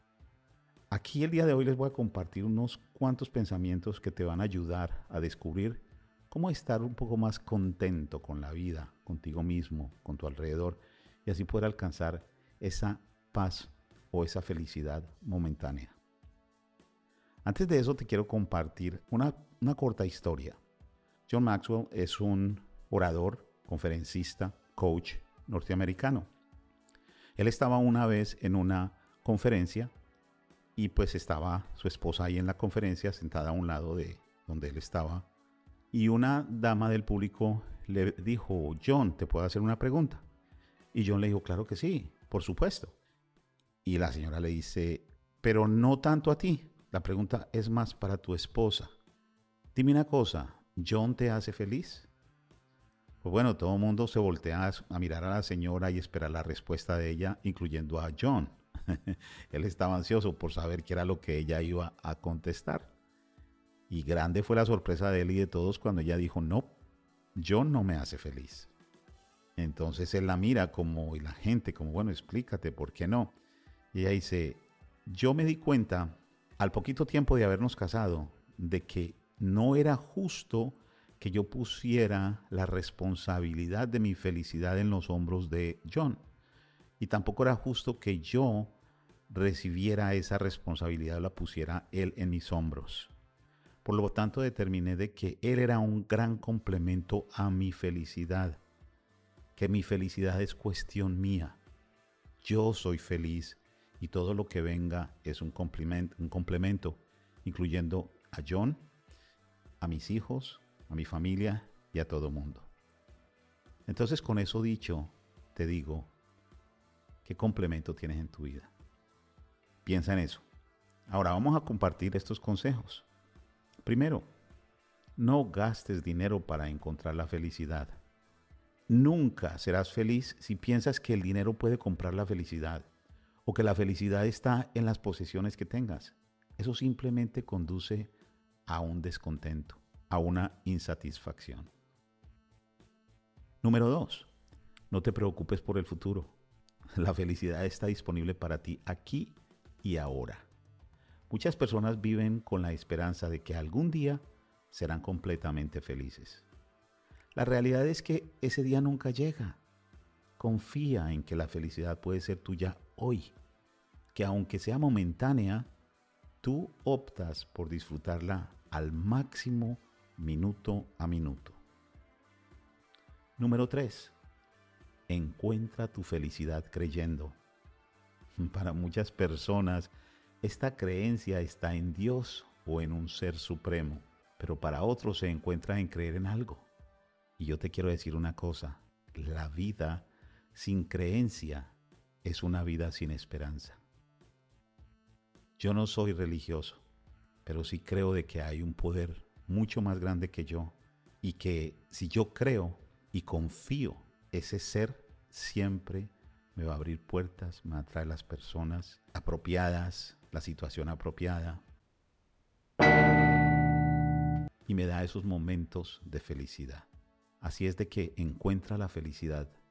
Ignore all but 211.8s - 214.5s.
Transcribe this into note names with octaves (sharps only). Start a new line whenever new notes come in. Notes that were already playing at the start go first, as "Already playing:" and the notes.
D2 B2 D#3 D4 F#5 B6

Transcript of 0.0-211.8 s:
Aquí el día de hoy les voy a compartir unos cuantos pensamientos que te van a ayudar a descubrir cómo estar un poco más contento con la vida, contigo mismo, con tu alrededor, y así poder alcanzar esa paz o esa felicidad momentánea. Antes de eso te quiero compartir una, una corta historia. John Maxwell es un orador, conferencista, coach norteamericano. Él estaba una vez en una conferencia y pues estaba su esposa ahí en la conferencia sentada a un lado de donde él estaba y una dama del público le dijo, John, ¿te puedo hacer una pregunta? Y John le dijo, claro que sí, por supuesto. Y la señora le dice, pero no tanto a ti, la pregunta es más para tu esposa. Dime una cosa, ¿John te hace feliz? Pues bueno, todo el mundo se voltea a mirar a la señora y espera la respuesta de ella, incluyendo a John. Él estaba ansioso por saber qué era lo que ella iba a contestar. Y grande fue la sorpresa de él y de todos cuando ella dijo, no, yo no me hace feliz. Entonces él la mira como, y la gente como, bueno, explícate, ¿por qué no? Y ella dice, yo me di cuenta al poquito tiempo de habernos casado de que no era justo que yo pusiera la responsabilidad de mi felicidad en los hombros de John y tampoco era justo que yo recibiera esa responsabilidad, la pusiera él en mis hombros. Por lo tanto, determiné de que él era un gran complemento a mi felicidad, que mi felicidad es cuestión mía. Yo soy feliz y todo lo que venga es un complemento, un complemento, incluyendo a John, a mis hijos, a mi familia y a todo mundo. Entonces con eso dicho, te digo, ¿qué complemento tienes en tu vida? Piensa en eso. Ahora vamos a compartir estos consejos. Primero, no gastes dinero para encontrar la felicidad. Nunca serás feliz si piensas que el dinero puede comprar la felicidad o que la felicidad está en las posesiones que tengas. Eso simplemente conduce a un descontento, a una insatisfacción. Número dos, no te preocupes por el futuro. La felicidad está disponible para ti aquí y ahora. Muchas personas viven con la esperanza de que algún día serán completamente felices. La realidad es que ese día nunca llega. Confía en que la felicidad puede ser tuya hoy, que aunque sea momentánea, tú optas por disfrutarla al máximo minuto a minuto. Número 3. Encuentra tu felicidad creyendo. Para muchas personas, esta creencia está en Dios o en un ser supremo, pero para otros se encuentra en creer en algo. Y yo te quiero decir una cosa, la vida sin creencia es una vida sin esperanza. Yo no soy religioso, pero sí creo de que hay un poder mucho más grande que yo y que si yo creo y confío, ese ser siempre me va a abrir puertas, me va a las personas apropiadas, la situación apropiada